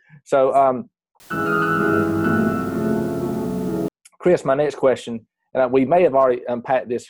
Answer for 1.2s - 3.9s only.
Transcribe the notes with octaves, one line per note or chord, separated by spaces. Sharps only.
G#1 G#2 E3 E6 F#6
D#6 F6
E6 F#6
G#1 G2 E3 G#3
C2 A#2 F#3 A3 E6 F#6
F2 C#3 F3 A3
B1 B2 F#3 A3
C#3 E3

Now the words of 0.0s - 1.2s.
So um,